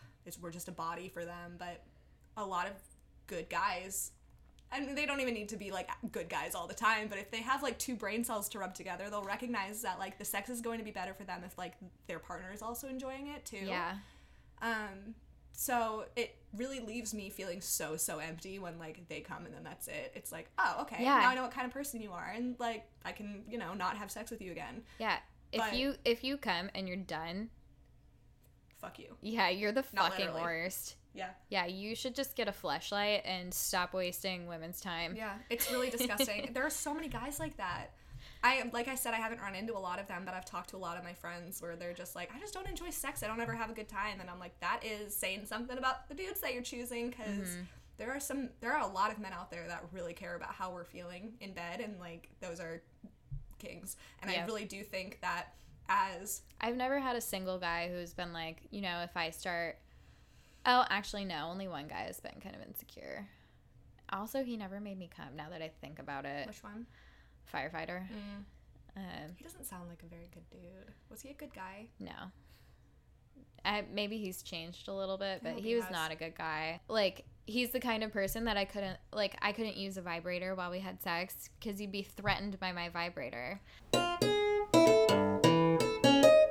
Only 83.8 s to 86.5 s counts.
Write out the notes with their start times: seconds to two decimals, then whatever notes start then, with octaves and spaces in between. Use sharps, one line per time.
83.93 F4
84.22 G#4
84.74 E4
84.87 A4
85.09 G2
85.44 E3
85.80 A4
86.04 C#4
86.23 D#5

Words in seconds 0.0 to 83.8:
it's, we're just a body for them. But a lot of good guys, and they don't even need to be like good guys all the time. But if they have like two brain cells to rub together, they'll recognize that like the sex is going to be better for them if like their partner is also enjoying it too. Yeah. Um, so it really leaves me feeling so so empty when like they come and then that's it. It's like, oh, okay, Yeah. now I know what kind of person you are, and like I can you know not have sex with you again. Yeah. If But- you if you come and you're done, Fuck you. yeah, you're the Not fucking literally. worst. Yeah. Yeah, you should just get a flashlight and stop wasting women's time. Yeah, it's really disgusting. there are so many guys like that. I like I said I haven't run into a lot of them, but I've talked to a lot of my friends where they're just like, I just don't enjoy sex. I don't ever have a good time, and I'm like, that is saying something about the dudes that you're choosing because Mm-hmm. there are some there are a lot of men out there that really care about how we're feeling in bed, and like those are kings. And I really do think that as I've never had a single guy who's been like, you know, if I start Oh, actually no, only one guy has been kind of insecure. Also, he never made me come now that I think about it. which one? Firefighter. Mm. Um, He doesn't sound like a very good dude. Was he a good guy? No. I, maybe he's changed a little bit, but he, he was not a good guy. Like he's the kind of person that I couldn't like I couldn't use a vibrator while we had sex cuz he'd be threatened by my vibrator.